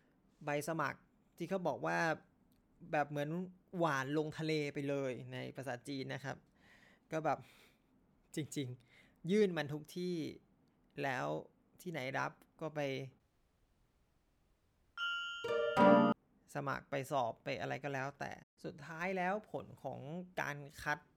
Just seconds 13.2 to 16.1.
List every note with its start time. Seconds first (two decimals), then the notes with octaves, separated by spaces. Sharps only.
14.98 F6 F7 F#7
15.44 A#4 D5
15.77 C#3 G3 A3 A#3 D4 A#4 D#6